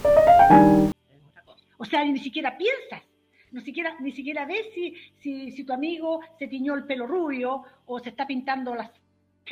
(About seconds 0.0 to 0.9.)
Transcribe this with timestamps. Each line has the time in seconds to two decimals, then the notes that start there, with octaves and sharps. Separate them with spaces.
0.05 D5
0.16 D#5
0.27 F5
0.39 G5
0.50 D#3 G3 D4 G#5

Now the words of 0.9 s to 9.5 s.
es otra cosa. O sea, ni siquiera piensas, ni siquiera ni siquiera ves si, si, si tu amigo se tiñó el pelo rubio o se está pintando las